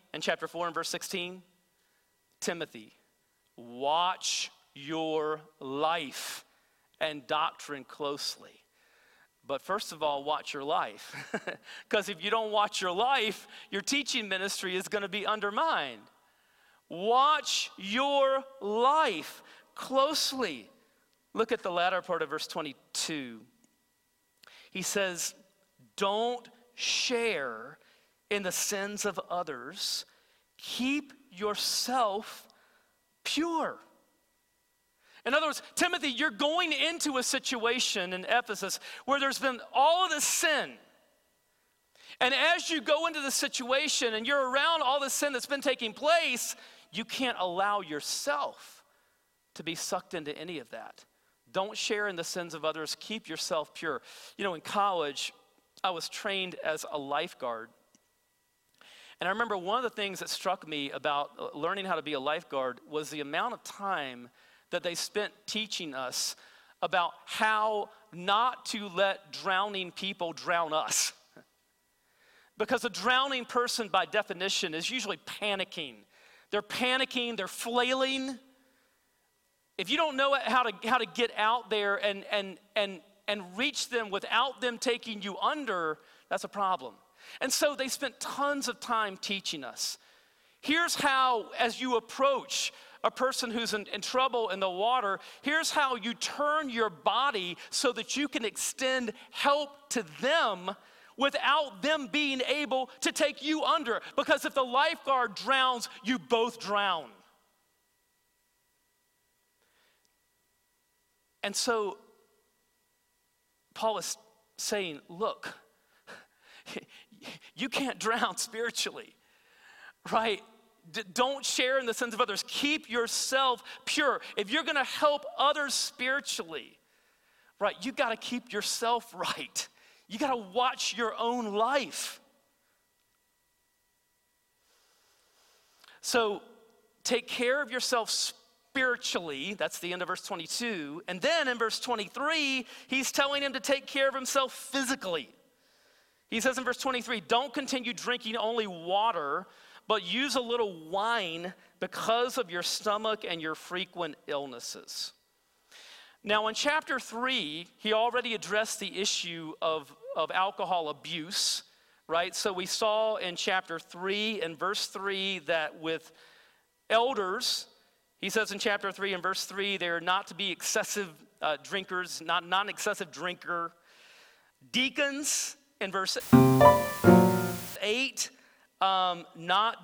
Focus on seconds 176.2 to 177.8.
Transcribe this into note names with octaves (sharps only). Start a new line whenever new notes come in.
C3
D5 B5
A#2 F3 F#3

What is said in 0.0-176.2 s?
in chapter 4 and verse 16? Timothy, watch your life and doctrine closely. But first of all, watch your life. Because if you don't watch your life, your teaching ministry is going to be undermined. Watch your life closely. Look at the latter part of verse 22. He says, Don't share in the sins of others, keep yourself pure. In other words, Timothy, you're going into a situation in Ephesus where there's been all of this sin. And as you go into the situation and you're around all the sin that's been taking place, you can't allow yourself to be sucked into any of that. Don't share in the sins of others. Keep yourself pure. You know, in college, I was trained as a lifeguard. And I remember one of the things that struck me about learning how to be a lifeguard was the amount of time that they spent teaching us about how not to let drowning people drown us. because a drowning person, by definition, is usually panicking they're panicking, they're flailing. If you don't know how to, how to get out there and, and, and, and reach them without them taking you under, that's a problem. And so they spent tons of time teaching us. Here's how, as you approach a person who's in, in, trouble in the water, here's how you turn your body so that you can extend help to them without them being able to take you under. Because if the lifeguard drowns, you both drown. And so Paul is saying, look, you can't drown spiritually, right? Don't share in the sins of others. Keep yourself pure. If you're going to help others spiritually, right, you got to keep yourself right. You got to watch your own life. So take care of yourself spiritually. That's the end of verse 22. And then in verse 23, he's telling him to take care of himself physically. He says in verse 23 don't continue drinking only water, but use a little wine because of your stomach and your frequent illnesses. Now, in chapter 3, he already addressed the issue of, of alcohol abuse, right? So we saw in chapter 3 and verse 3 that with elders, He says in chapter 3 and verse 3 they're not to be excessive uh, drinkers, not non excessive drinker. Deacons in verse